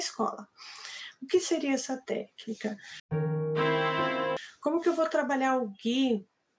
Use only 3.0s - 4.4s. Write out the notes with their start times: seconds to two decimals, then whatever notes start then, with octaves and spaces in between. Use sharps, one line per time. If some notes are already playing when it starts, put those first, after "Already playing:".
3.11 D#3 C#4 A#4
3.55 C4 E4 C#6 G6
3.97 C#4 F4 C5